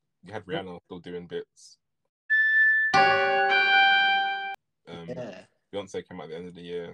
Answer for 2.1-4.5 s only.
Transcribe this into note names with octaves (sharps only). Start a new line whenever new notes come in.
A6
G4 C#5 F#6
G5